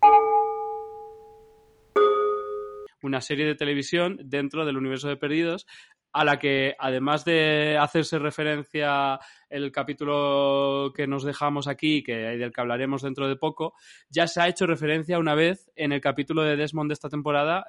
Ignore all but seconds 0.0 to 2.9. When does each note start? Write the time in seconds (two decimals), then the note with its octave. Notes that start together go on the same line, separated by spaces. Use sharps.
0.03 A4 G#5
1.96 G#4 C5 D#6